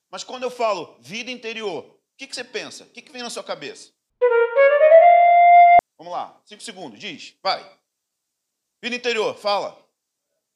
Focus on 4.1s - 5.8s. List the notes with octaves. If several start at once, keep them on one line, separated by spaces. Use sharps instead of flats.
B4
A#4
C#5
D5
D#5
E5
F5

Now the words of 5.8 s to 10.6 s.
Vamos lá, cinco segundos, diz, vai. Vida interior, fala.